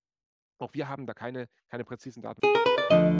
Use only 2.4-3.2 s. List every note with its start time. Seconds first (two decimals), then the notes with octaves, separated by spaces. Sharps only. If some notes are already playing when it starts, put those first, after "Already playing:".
2.43 G#4
2.55 A#4
2.66 B4
2.78 D5
2.90 D2 D3 F3 D#5